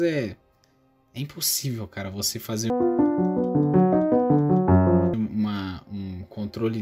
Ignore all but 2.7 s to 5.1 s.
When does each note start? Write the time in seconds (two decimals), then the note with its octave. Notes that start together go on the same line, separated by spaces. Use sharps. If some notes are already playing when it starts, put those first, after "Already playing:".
Already playing: B3
2.80 F4
2.99 D4
3.18 F#3
3.37 B3
3.55 D3
3.74 F#3
3.93 D#4
4.12 B3
4.30 D3
4.49 F#3
4.68 F#2
4.87 F3